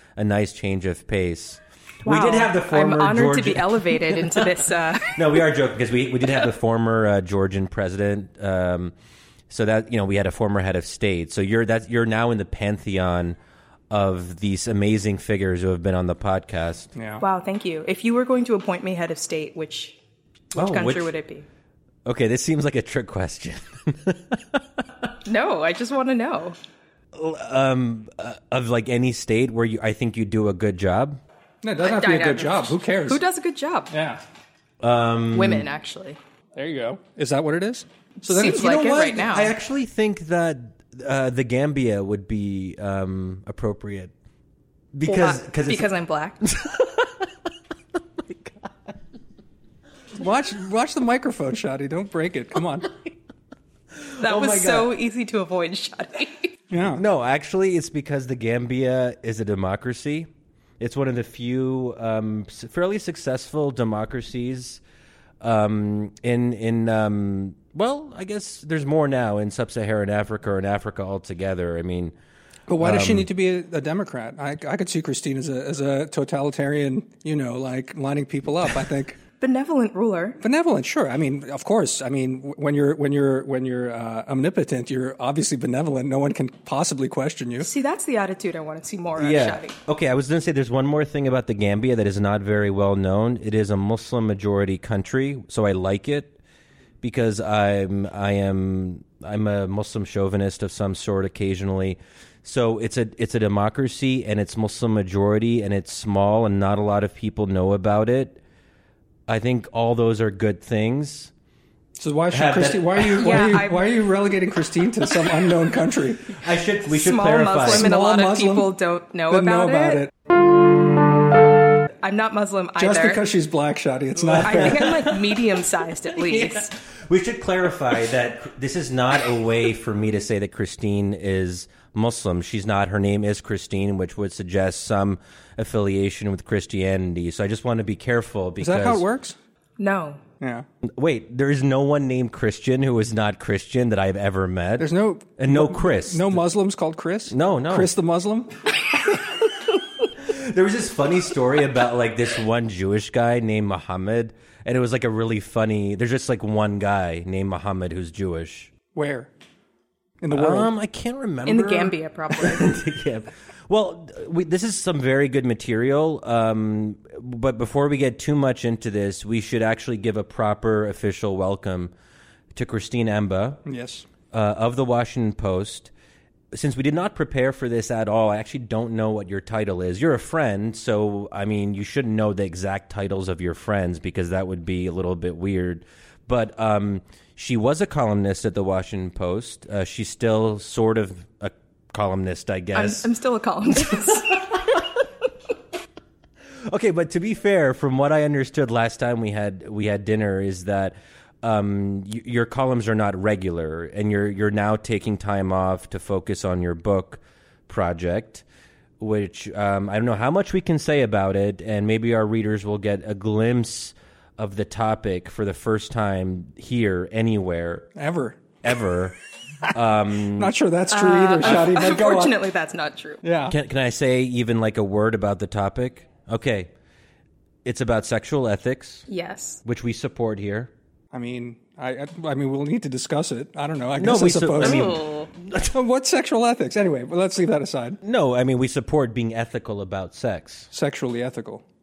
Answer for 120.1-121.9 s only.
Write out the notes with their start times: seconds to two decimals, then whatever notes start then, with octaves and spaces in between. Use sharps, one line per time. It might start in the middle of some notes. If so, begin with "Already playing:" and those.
120.30 D3 G3 F4
120.97 D4
121.32 A4 F5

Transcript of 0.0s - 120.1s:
a nice change of pace. We did have the former I'm honored Georgia- to be elevated into this. Uh, no, we are joking because we, we did have the former uh, Georgian president. Um, so that you know, we had a former head of state. So you're that you're now in the pantheon of these amazing figures who have been on the podcast. Yeah. wow, thank you. If you were going to appoint me head of state, which which Oh, country which- would it be? Okay, this seems like a trick question. No, I just want to know. of like any state where you, I think you do a good job. No, it doesn't have to be a good job. Who cares? Who does a good job? Yeah. Women, actually. There you go. Is that what it is? So then Seems it's, like it right now. I actually think that uh, the Gambia would be um, appropriate because Why? because it's- because I'm black. watch watch the microphone, Shadi. Don't break it. Come on. That Oh was so easy to avoid, Shadi. Yeah. no, actually, it's because the Gambia is a democracy. It's one of the few um, fairly successful democracies um, in in um, well, I guess there's more now in sub-Saharan Africa or in Africa altogether. I mean. But why does Um, she need to be a, a Democrat? I, I could see Christine as a as a totalitarian, you know, like lining people up. I think Benevolent ruler. benevolent, sure. I mean, of course. I mean, when you're when you're when you're uh, omnipotent, you're obviously benevolent. No one can possibly question you. See, that's the attitude I want to see more of, Yeah. Shadi. Okay, I was going to say there's one more thing about the Gambia that is not very well known. It is a Muslim majority country, so I like it because I'm I am I'm a Muslim chauvinist of some sort occasionally. So it's a it's a democracy and it's Muslim majority and it's small and not a lot of people know about it. I think all those are good things. So why should Christine? Why are you? Why, Yeah, are you why are you relegating Christine to some unknown country? I should. We should Small clarify. Muslim and a lot Muslim of people don't know don't know about, about it.